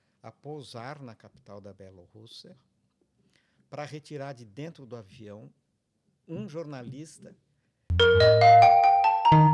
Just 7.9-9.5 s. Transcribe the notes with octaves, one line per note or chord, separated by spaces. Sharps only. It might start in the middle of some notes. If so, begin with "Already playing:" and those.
Already playing: F2
A#4
G2
A2 D#5
F5
G5
G5
A5
A#5
D#3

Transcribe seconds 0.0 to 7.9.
a pousar na capital da Bielorrússia para retirar de dentro do avião um jornalista